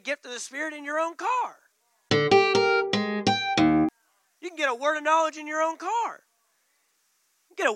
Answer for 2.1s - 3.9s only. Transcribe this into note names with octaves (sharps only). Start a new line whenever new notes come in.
D3
G4
A#4
G#3
G5
D#2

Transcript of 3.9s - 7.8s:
You can get a word of knowledge in your own car. You can get